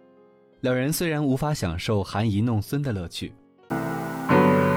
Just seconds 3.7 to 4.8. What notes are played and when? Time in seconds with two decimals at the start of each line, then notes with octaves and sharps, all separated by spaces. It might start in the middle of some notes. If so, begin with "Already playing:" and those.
Already playing: C2 C3 E3 A3
4.29 G2 D3 F#3 B3